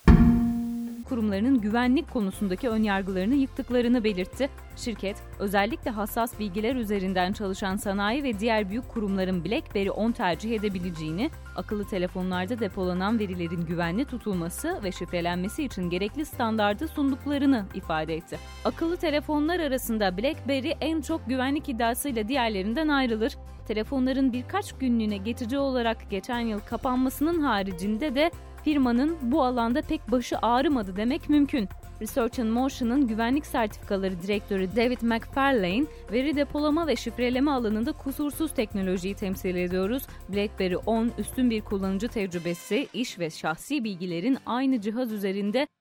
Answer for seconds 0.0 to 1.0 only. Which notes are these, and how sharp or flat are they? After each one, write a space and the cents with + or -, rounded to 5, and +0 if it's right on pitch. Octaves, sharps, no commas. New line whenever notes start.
A#3 +15